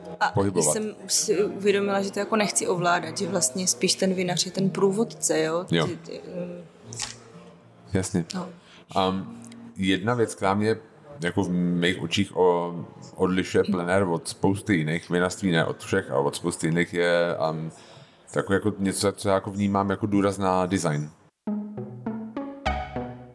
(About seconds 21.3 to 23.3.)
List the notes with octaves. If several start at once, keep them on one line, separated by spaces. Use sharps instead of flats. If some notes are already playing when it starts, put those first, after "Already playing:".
G#3
B2
A3
C#4
C#2 D#5 F#5
B2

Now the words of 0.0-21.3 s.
a pohybovat. jsem si uvědomila, že to jako nechci ovládat, že vlastně spíš ten vinař je ten průvodce, jo? jo. Ty, ty, um... Jasně. No. Um, jedna věc, která mě jako v mých očích o, odlišuje plenér od spousty jiných vinařství, ne od všech, ale od spousty jiných je um, tak jako něco, co já jako vnímám jako důraz na design.